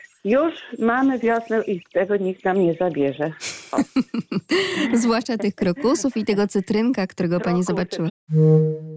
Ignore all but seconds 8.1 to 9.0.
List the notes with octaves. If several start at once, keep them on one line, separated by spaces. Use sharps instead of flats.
D#3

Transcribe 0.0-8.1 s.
już mamy wiosnę i z tego nikt nam nie zabierze. Zwłaszcza tych krokusów i tego cytrynka, którego Krokusy pani zobaczyła.